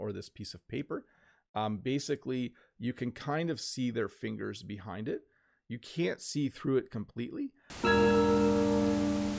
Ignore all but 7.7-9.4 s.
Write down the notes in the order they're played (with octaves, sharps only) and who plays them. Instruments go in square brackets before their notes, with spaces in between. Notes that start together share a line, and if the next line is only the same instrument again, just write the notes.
[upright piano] E1 G#6 [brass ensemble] G#2 A#3 D4 [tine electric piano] A#4 E6 F6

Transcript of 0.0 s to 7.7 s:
or this piece of paper. Um, basically, you can kind of see their fingers behind it. You can't see through it completely,